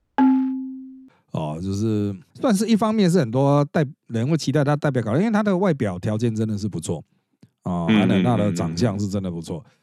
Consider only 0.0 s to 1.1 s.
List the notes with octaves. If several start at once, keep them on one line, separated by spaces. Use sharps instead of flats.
C4